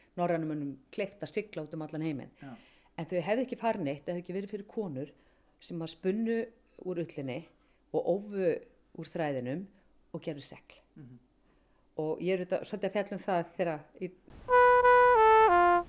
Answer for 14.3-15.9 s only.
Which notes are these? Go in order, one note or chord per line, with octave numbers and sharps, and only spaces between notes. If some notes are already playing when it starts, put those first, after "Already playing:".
B4
B4
A4
F4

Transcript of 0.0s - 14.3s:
norrannumönnum kleifta sigla út um allan heiminn. En þau hefði ekki farin eitt, hefði ekki verið fyrir konur sem að spunnu úr ullinni og ófu úr þræðinum og gerðu segl. Mm -hmm. Og ég er auðvitað svolítið að fjalla um það þegar ég